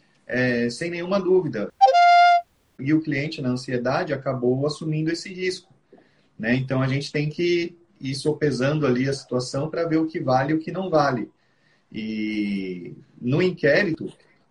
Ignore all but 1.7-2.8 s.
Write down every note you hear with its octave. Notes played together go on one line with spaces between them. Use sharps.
G5
C5
F5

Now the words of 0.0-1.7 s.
é, sem nenhuma dúvida.